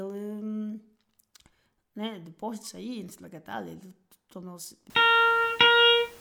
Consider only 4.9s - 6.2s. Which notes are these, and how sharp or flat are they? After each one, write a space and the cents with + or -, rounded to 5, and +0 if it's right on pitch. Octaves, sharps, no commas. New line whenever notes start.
A#4 -15
A#4 +20